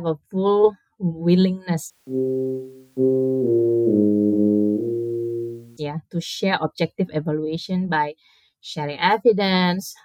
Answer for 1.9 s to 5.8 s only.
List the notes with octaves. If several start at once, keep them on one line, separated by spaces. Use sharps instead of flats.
C3
C3
A#2
G#2
G#2
A#2